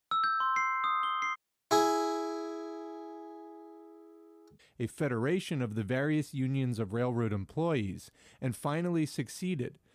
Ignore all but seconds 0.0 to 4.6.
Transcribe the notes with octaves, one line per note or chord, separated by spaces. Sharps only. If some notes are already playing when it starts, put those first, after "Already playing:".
E6
G6
C6
C7
D#6
G7
C7
E4 G#4